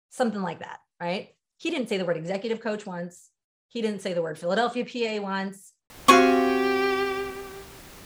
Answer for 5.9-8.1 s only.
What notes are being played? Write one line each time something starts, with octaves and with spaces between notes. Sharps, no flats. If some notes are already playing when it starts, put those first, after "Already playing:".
C4 F#4 G4 F5 G#5 C#6